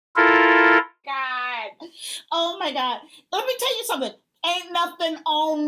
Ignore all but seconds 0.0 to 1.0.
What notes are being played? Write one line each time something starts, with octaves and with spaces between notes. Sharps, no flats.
E4 F4 A4 A#4